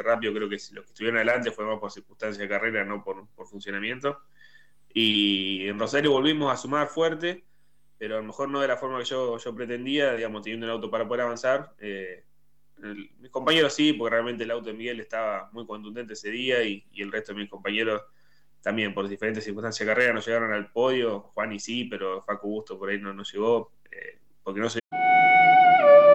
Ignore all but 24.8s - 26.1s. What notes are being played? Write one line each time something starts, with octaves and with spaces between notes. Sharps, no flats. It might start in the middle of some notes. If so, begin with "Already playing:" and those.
F#5
D5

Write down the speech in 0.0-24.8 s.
rápido, creo que los que estuvieron adelante fue más por circunstancias de carrera, no por, por funcionamiento, y en Rosario volvimos a sumar fuerte, pero a lo mejor no de la forma que yo, yo pretendía, digamos, teniendo el auto para poder avanzar. Eh, mis compañeros sí, porque realmente el auto de Miguel estaba muy contundente ese día y, el resto de mis compañeros también por diferentes circunstancias de carrera no llegaron al podio. Juan y sí, pero Facu Busto por ahí no, no llegó, eh, porque no se